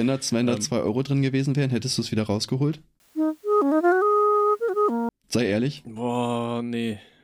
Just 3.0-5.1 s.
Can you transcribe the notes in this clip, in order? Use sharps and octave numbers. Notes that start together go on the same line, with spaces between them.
D#4
G#4
C#4
D#4
F4
F#4
G#4
A#4
F#4
G#4
A#3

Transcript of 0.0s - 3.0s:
wenn da, wenn da Ähm, zwei Euro drin gewesen wären, hättest du es wieder rausgeholt?